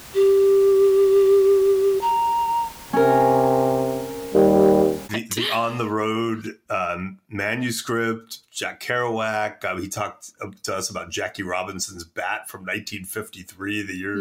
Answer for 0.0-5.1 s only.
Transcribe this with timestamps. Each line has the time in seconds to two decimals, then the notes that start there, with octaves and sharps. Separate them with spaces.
0.15 G4
2.01 A#5
2.93 C3 C#4 A#4
4.34 D#2 G3